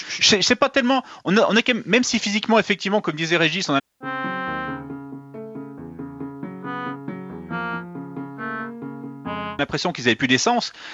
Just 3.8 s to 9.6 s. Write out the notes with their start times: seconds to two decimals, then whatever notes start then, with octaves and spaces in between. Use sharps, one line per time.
4.03 C#3 C4
4.24 F#3
4.47 D#2
4.68 C#3
4.90 C#3
5.12 C#3
5.34 A3
5.55 C#3
5.78 E2
5.99 C#3
6.20 C#3
6.43 F#3
6.64 C#3 B3
6.86 C#3
7.08 F#3
7.30 E2
7.51 F3 A#3
7.73 F3
7.95 C#3
8.16 C#3
8.38 A3 A#3
8.60 A#3
8.82 C#3
9.03 C#3
9.25 F2 G#3